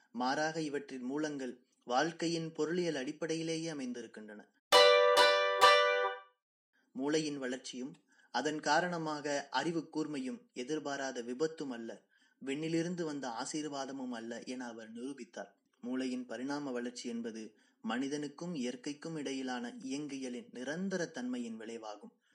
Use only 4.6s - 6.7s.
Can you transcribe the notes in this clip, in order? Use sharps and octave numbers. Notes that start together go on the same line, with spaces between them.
G4 B4 D5 G5
G4 B4 D5 G5
G4 B4 D5 G5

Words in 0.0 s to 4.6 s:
மாறாக இவற்றின் மூலங்கள் வாழ்க்கையின் பொருளியல் அடிப்படையிலேயே அமைந்திருக்கின்றன.